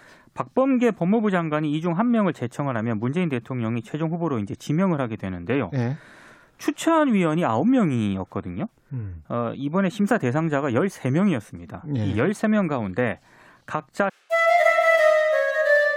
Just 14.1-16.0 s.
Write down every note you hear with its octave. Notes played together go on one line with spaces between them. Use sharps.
E5
F5
D#5
E5
E5
D#5
C#5
D#5
D5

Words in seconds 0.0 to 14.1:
박범계 법무부 장관이 이중한 명을 제청을 하면 문재인 대통령이 최종 후보로 이제 지명을 하게 되는데요. 예. 추천위원이 9명이었거든요. 음. 어, 이번에 심사 대상자가 13명이었습니다. 예. 이 13명 가운데 각자